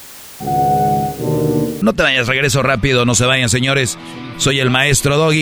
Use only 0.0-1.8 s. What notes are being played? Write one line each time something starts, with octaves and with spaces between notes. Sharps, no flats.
G#1 C#2 F#5
D#2 B2 D3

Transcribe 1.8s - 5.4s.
No te vayas, regreso rápido, no se vayan, señores. Soy el maestro Doggy.